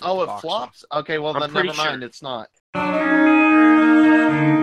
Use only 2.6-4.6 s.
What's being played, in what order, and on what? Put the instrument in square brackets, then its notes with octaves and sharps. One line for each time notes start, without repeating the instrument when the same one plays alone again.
[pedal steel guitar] F#3 [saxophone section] D4
[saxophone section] D#4
[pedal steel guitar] C#4
[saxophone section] D#4
[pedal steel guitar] G#4
A#3
A#3
A#3
[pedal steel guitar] D3 [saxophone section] D#4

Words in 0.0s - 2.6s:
Oh, it box flopped. Okay, well I'm then pretty never mind. sure. It's not.